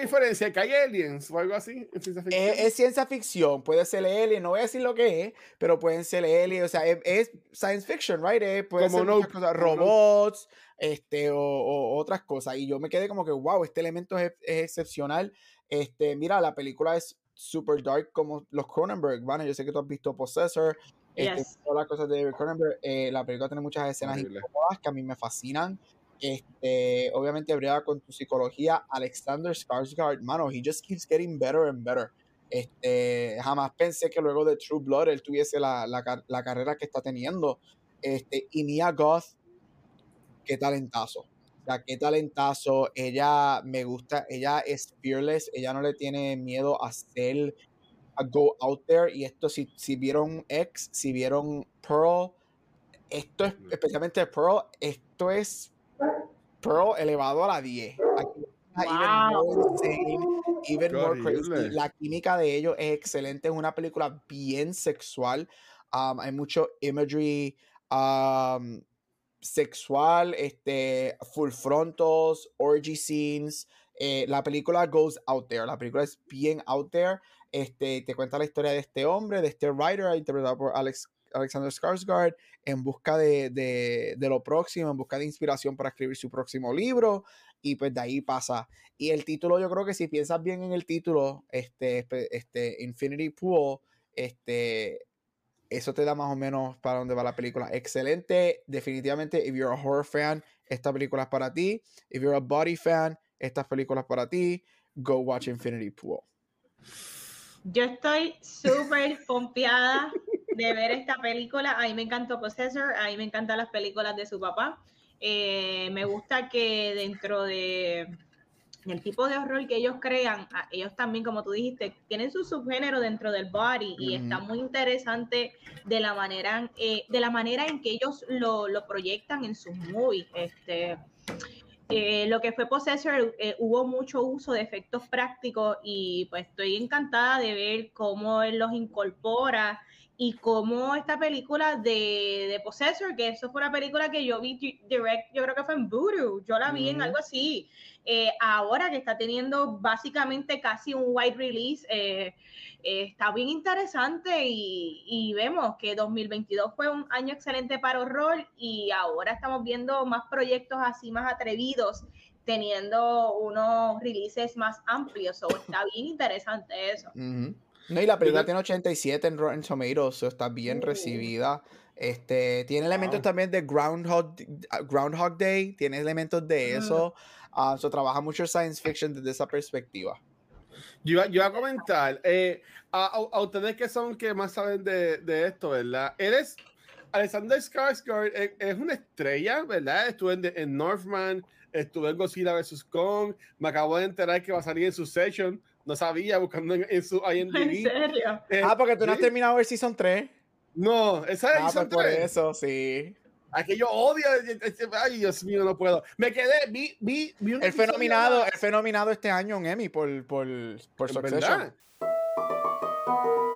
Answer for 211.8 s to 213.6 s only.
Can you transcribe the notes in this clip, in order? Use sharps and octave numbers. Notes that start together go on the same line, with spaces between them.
E5
D6
D5
C#6
D#5
B3
A#4
B5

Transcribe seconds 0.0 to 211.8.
diferencia? ¿Que hay aliens o algo así en ciencia ficción? Es, ciencia ficción, puede ser alien, no voy a decir lo que es, pero pueden ser aliens, o sea, es, science fiction, right? puede ser muchas cosas, robots, este, o, otras cosas. Y yo me quedé como que, wow, este elemento es, excepcional. Este, mira, la película es super dark como los Cronenberg, ¿vale? Yo sé que tú has visto Possessor, este, todas las cosas de Cronenberg. Eh, la película tiene muchas escenas incómodas que a mí me fascinan. Este, obviamente brega con tu psicología. Alexander Skarsgård, mano, he just keeps getting better and better. Este, jamás pensé que luego de True Blood él tuviese la, la, carrera que está teniendo. Este, y Mia Goth, qué talentazo. O sea, qué talentazo. Ella me gusta, ella es fearless, ella no le tiene miedo a ser, a go out there. Y esto, si, si vieron X, si vieron Pearl, esto es, especialmente Pearl, esto es Pearl elevado a la 10. even more crazy. La química de ellos es excelente. Es una película bien sexual. Um, hay mucho imagery um, sexual, este, full frontos, orgy scenes. Eh, la película goes out there. La película es bien out there. Este, te cuenta la historia de este hombre, de este writer, interpretado por Alex Alexander Skarsgård en busca de, lo próximo, en busca de inspiración para escribir su próximo libro y pues de ahí pasa. Y el título, yo creo que si piensas bien en el título, este, este Infinity Pool, este, eso te da más o menos para dónde va la película. Excelente, definitivamente, if you're a horror fan, esta película es para ti. If you're a body fan, esta película es para ti. Go watch Infinity Pool. Yo estoy súper pompeada de ver esta película. A mí me encantó Possessor, a mí me encantan las películas de su papá. Eh, me gusta que dentro de el tipo de horror que ellos crean, ellos también, como tú dijiste, tienen su subgénero dentro del body y está muy interesante de la manera, eh, de la manera en que ellos lo, lo proyectan en sus movies. Este, eh, lo que fue Possessor, eh, hubo mucho uso de efectos prácticos y pues estoy encantada de ver cómo él los incorpora y cómo esta película de, de Possessor, que eso fue una película que yo vi direct, yo creo que fue en Voodoo, yo la vi en algo así, eh, ahora que está teniendo básicamente casi un wide release, eh, eh, está bien interesante y, y, vemos que 2022 fue un año excelente para horror y ahora estamos viendo más proyectos así más atrevidos teniendo unos releases más amplios, o está bien interesante eso. No, y la película tiene 87 en Rotten Tomatoes, está bien uh. recibida. Este, tiene elementos también de Groundhog, Groundhog Day, tiene elementos de eso. Uh, trabaja mucho science fiction desde esa perspectiva. Yo, yo iba a comentar, eh, a, ustedes que son que más saben de, de esto, ¿verdad? Eres Alexander Skarsgård, es, es, una estrella, ¿verdad? Estuve en, en Northman, estuve en Godzilla vs. Kong, me acabo de enterar que va a salir en su session no sabía, buscando en, su IMDb. ¿En serio? Eh, ah, porque tú no has terminado el Season 3. No, esa es ah, Season 3. Pues por eso, sí. Aquí yo odio. Ay, Dios mío, no puedo. Me quedé, vi, vi, vi un el fenomenado, el fenomenado este año en Emmy por, por, por Succession.